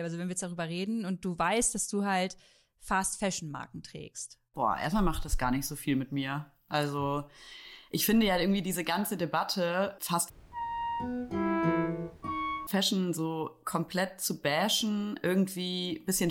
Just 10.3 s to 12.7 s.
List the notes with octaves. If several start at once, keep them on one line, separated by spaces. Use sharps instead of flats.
A#5
B3
G3 E4 F4
E3 F3 A4
D#4 C#6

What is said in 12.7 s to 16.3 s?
Fashion so komplett zu bashen, irgendwie bisschen